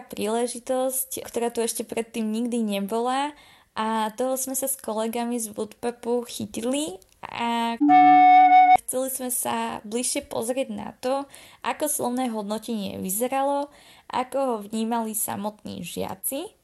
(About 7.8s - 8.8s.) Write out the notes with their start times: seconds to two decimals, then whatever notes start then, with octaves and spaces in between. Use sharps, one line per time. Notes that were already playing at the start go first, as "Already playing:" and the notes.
Already playing: D4
7.89 F#5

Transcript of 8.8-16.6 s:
chceli sme sa bližšie pozrieť na to, ako slovné hodnotenie vyzeralo, ako ho vnímali samotní žiaci